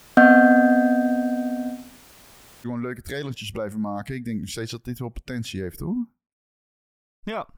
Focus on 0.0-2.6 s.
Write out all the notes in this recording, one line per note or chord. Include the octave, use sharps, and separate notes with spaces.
B3 C4 D#5 F#5 G6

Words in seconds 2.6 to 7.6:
gewoon leuke trailertjes blijven maken... ik denk nog steeds dat dit wel potentie heeft, hoor. Ja,